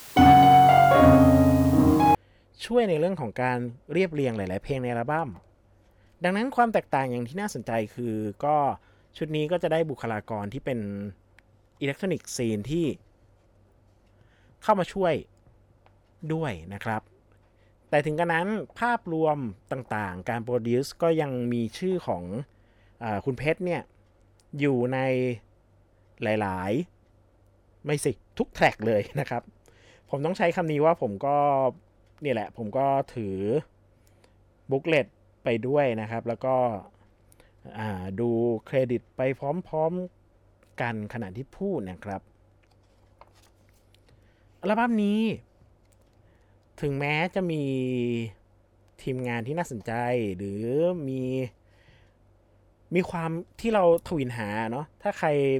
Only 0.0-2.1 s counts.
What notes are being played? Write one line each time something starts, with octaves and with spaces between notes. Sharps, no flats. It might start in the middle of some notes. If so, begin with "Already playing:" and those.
F#2 C#3 F#5
F#5
F5
C#5
F2 C#3 D#5
F#2 D#3
G#5